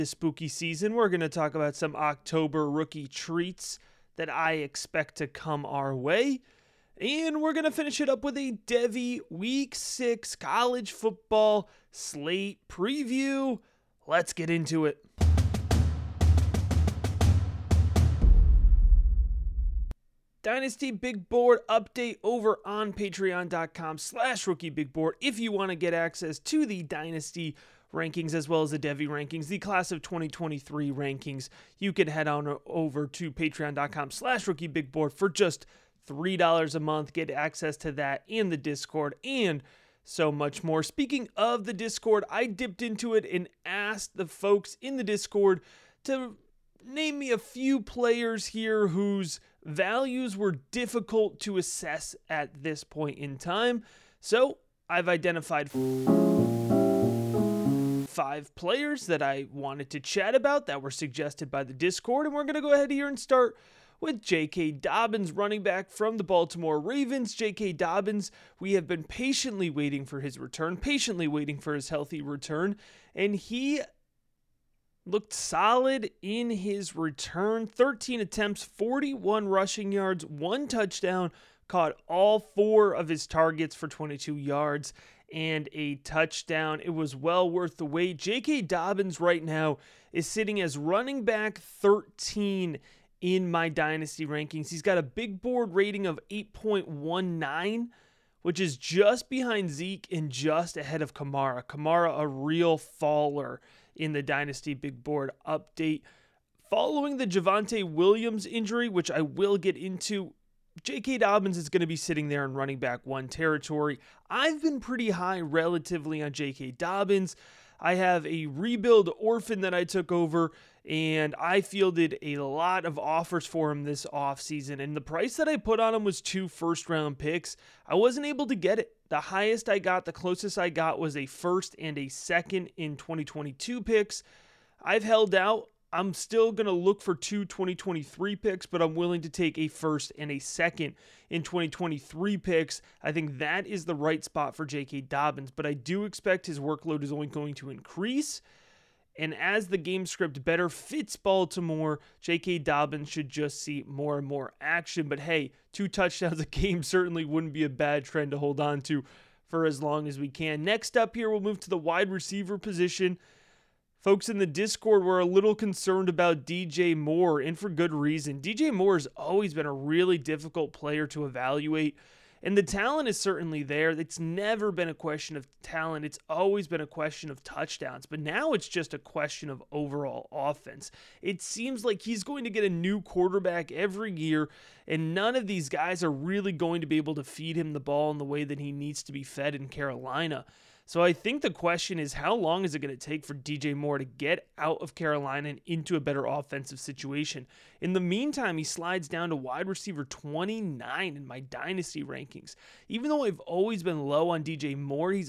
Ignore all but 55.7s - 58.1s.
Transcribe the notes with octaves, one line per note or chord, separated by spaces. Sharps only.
C3
F3 G#3 C#4 E4
A#2
G3 C#4 E4
A#2
G#3 E4 G#4
C#3